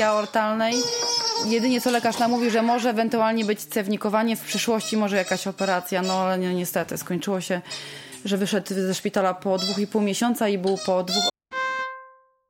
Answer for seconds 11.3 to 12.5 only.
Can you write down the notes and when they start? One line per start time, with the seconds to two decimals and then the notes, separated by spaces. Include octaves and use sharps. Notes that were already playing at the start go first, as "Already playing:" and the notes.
11.53 C5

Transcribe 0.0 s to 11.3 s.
aortalnej. Jedynie co lekarz nam mówi, że może ewentualnie być cewnikowanie, w przyszłości może jakaś operacja, no ale ni- niestety skończyło się, że wyszedł ze szpitala po dwóch i pół miesiąca i był po dwóch